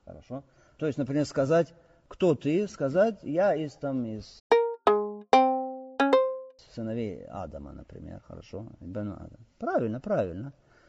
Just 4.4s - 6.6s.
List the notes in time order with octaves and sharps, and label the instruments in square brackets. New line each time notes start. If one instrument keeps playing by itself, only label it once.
[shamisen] A#4
G#3
C4
C#4
C5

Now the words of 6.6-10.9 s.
сыновей Адама, например, хорошо? Адам. Правильно, правильно.